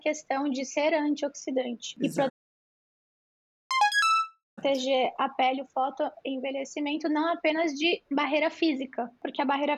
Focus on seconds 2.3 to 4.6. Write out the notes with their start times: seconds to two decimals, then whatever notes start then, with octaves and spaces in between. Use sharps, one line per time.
3.71 C6
3.81 G#5
3.92 G#6
4.02 E6